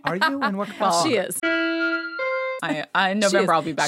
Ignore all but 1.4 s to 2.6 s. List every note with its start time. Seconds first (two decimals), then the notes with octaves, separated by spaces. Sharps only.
1.43 E4 F6
2.19 C5